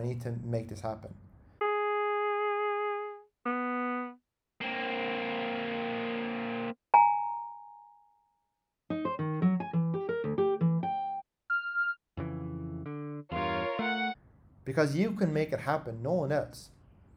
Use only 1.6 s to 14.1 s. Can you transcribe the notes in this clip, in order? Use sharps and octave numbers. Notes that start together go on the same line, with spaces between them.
G#4
B3
A#3 C4
G#5 A#5
D#4
C5
D#3
F#3
G#5
E3
G4
A#4
D2
G4
E3
G5
F6
F2 C#3 E3
D3
E2 G2 F4 A#4 C#5
A3 F#5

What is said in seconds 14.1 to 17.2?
Because you can make it happen, no one else.